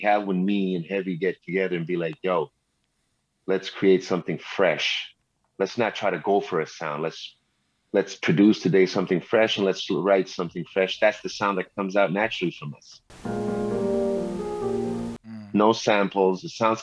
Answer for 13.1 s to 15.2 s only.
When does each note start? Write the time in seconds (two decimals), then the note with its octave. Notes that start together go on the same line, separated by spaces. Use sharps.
13.25 A#2 G#3
13.48 A#2
13.71 G3 A#3
13.93 A#3
14.16 F3
14.39 G#4
14.61 A#2 G4
14.84 F3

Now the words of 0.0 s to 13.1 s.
have when me and Heavy get together and be like, yo, let's create something fresh. Let's not try to go for a sound. Let's let's produce today something fresh and let's write something fresh. That's the sound that comes out naturally from us.